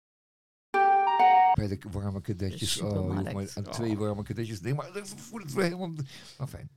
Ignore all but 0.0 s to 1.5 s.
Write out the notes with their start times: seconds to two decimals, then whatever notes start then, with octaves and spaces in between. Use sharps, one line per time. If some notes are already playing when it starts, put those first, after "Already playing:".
0.74 G4
1.07 A#5
1.19 F#5